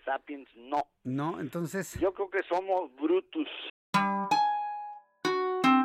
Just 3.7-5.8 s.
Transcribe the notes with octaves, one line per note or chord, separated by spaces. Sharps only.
G3
G#5
F#4
C4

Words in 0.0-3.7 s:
sapiens, no. No, entonces. Yo creo que somos brutus.